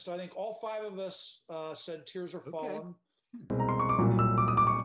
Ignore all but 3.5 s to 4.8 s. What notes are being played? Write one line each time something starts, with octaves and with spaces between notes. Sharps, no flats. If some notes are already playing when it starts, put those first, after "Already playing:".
Already playing: C2 B2 G#3 C4
A#5
C6
C#6
D6
C2 A#2 F#3
E6
D6
D#6
D6
C#6